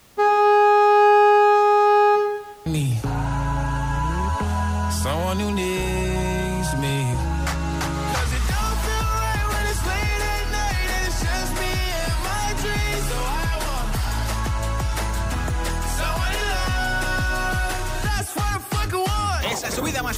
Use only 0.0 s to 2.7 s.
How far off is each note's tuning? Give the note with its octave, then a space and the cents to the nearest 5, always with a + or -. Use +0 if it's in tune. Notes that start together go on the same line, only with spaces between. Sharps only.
G#4 -5